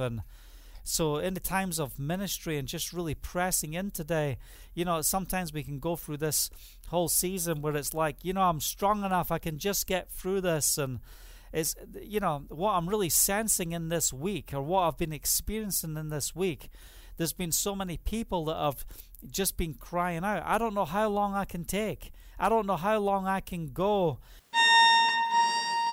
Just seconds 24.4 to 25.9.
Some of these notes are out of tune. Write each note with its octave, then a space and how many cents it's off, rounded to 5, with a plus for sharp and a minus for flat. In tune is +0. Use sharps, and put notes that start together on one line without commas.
A#5 -25
A#5 -5